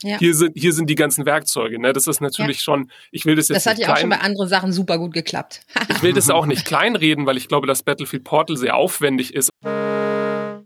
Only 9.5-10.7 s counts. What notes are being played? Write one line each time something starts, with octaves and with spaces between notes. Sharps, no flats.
C#3 G#3 A#4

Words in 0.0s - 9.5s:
Ja. Hier sind hier sind die ganzen Werkzeuge. Ne? Das ist natürlich ja. schon. Ich will das jetzt. Das hat ja auch schon bei anderen Sachen super gut geklappt. ich will das auch nicht kleinreden, weil ich glaube, dass Battlefield Portal sehr aufwendig ist.